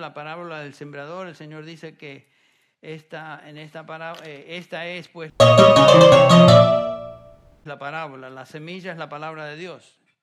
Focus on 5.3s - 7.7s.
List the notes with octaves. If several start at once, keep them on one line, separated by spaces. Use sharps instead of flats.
A#2 C#5 D#5
G3 C#5 D#5
C#3 C#5 D#5
C5 D5
E3
C5 D5
C3 C#5
F3 C#5 D#5
A#2 D5 E5